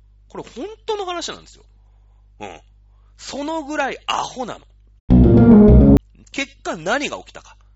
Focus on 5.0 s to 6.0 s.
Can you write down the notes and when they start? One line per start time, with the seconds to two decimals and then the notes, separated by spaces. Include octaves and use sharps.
5.10 B1
5.24 A#2
5.37 A#3
5.51 G#3
5.68 B1
5.81 C#3